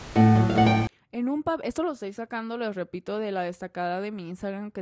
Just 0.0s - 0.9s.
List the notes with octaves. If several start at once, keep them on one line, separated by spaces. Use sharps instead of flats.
A2 F#5
F#3
F5
A2 F#5
G5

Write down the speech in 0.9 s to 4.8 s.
En un esto lo estoy sacando, les repito, de la destacada de mi Instagram que